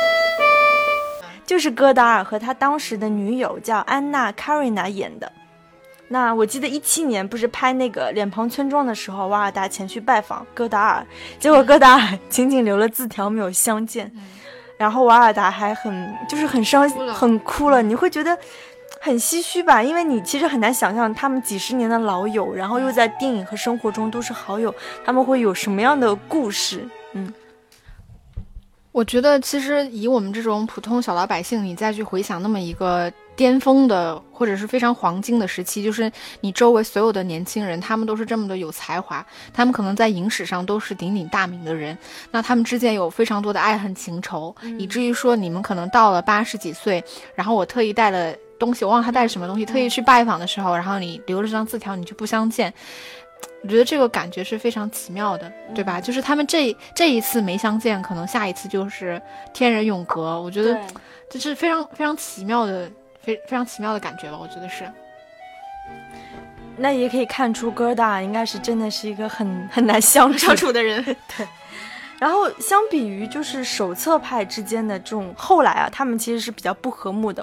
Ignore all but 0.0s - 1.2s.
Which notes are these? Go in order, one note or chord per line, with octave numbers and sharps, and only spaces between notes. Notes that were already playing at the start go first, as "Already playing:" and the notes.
Already playing: E5
D5